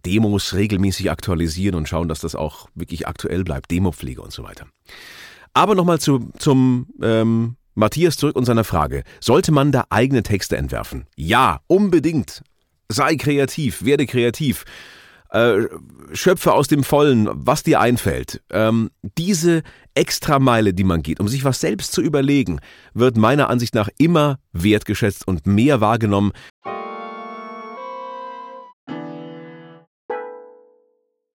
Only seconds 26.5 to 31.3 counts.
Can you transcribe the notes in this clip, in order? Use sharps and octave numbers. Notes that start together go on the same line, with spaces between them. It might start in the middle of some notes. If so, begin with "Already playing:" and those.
G3 A3 A#3 F4 D#5 F5 C#6
A#3 C4 C5 B5
D3 E3 B3 D4
A4 B4 G5 G#5 B5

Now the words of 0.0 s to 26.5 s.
Demos regelmäßig aktualisieren und schauen, dass das auch wirklich aktuell bleibt, Demopflege und so weiter. Aber nochmal zu, zum ähm, Matthias zurück und seiner Frage. Sollte man da eigene Texte entwerfen? Ja, unbedingt. Sei kreativ, werde kreativ äh, schöpfe aus dem Vollen, was dir einfällt. Ähm, diese Extrameile, die man geht, um sich was selbst zu überlegen, wird meiner Ansicht nach immer wertgeschätzt und mehr wahrgenommen,